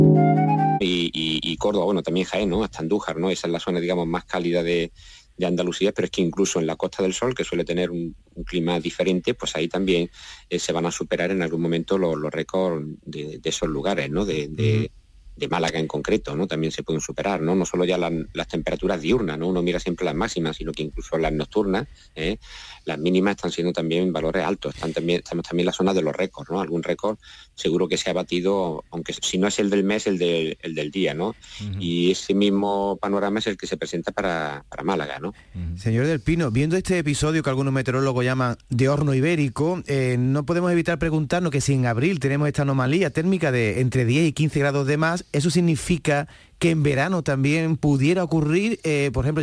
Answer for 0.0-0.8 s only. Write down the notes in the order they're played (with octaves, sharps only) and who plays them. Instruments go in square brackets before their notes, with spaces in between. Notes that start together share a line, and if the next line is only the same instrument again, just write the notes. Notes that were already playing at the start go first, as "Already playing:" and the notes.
Already playing: [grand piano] D#3 G#3 C#4 F#4
[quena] F5
F#5
G#5
G5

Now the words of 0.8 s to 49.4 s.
Y, y- y Córdoba, bueno, también Jaén, ¿no? Hasta Andújar, ¿no? Esa es la zona, digamos, más cálida de, de Andalucía, pero es que incluso en la Costa del Sol, que suele tener un, clima diferente, pues ahí también eh, se van a superar en algún momento los, los récords de, esos lugares, ¿no? De- de Málaga en concreto, ¿no? También se pueden superar, ¿no? No solo ya las, las temperaturas diurnas, ¿no? Uno mira siempre las máximas, sino que incluso las nocturnas, ¿eh? las mínimas están siendo también valores altos. Están también, estamos también en la zona de los récords, ¿no? Algún récord seguro que se ha batido, aunque si no es el del mes, el, del- el del día, ¿no? Y ese mismo panorama es el que se presenta para, para Málaga, ¿no? Señor del Pino, viendo este episodio que algunos meteorólogos llaman de horno ibérico, eh, no podemos evitar preguntarnos que si en abril tenemos esta anomalía térmica de entre 10 y 15 grados de más, ¿eso significa que en verano también pudiera ocurrir, eh, por ejemplo,